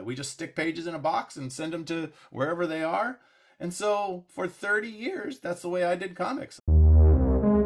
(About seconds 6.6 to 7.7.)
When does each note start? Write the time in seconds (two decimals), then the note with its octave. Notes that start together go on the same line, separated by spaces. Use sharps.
6.68 D#2
7.13 C2
7.43 G#3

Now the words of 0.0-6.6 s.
We just stick pages in a box and send them to wherever they are." And so for 30 years, that's the way I did comics.